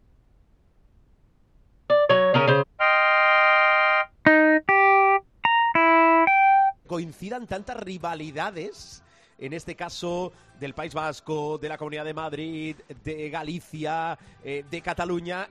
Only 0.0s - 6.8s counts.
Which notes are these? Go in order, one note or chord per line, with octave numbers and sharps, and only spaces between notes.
D5
F#3 C#5
C#3 C#4 A#4
C#3 C5
D#5 G5 C6 F6
D#4
G4
A#5
E4
G5